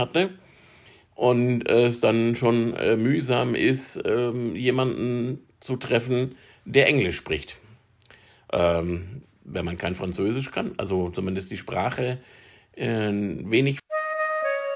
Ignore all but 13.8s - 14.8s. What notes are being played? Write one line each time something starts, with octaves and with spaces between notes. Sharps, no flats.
D#5
D#5
C#5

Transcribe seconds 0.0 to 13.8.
hatte und es dann schon äh, mühsam ist, ähm, jemanden zu treffen, der Englisch spricht. Ähm, wenn man kein Französisch kann, also zumindest die Sprache äh, wenig